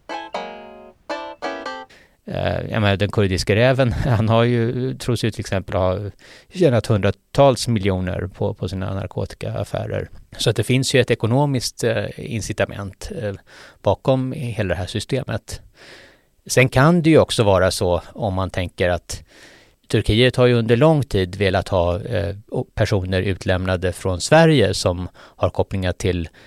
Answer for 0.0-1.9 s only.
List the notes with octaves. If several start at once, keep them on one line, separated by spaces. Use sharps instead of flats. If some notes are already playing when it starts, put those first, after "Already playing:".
E4 A4 C5 G#5
F#3 G#3 A#3 A#5 B5
D4 E4 C5 D5 A5
A#3 B3 C#4 E4 G4
C4 G4 A4